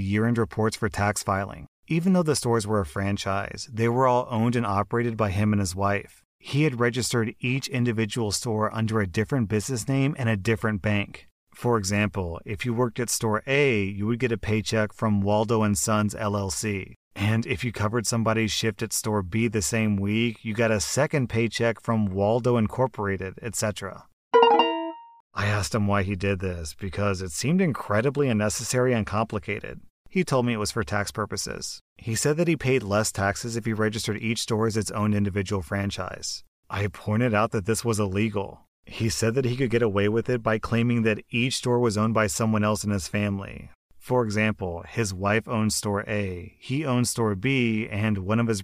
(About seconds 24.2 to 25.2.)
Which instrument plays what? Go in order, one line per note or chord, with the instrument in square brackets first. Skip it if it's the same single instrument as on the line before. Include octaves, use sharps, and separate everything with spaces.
[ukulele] A#4 B5
A#5
E4 G#5
A#5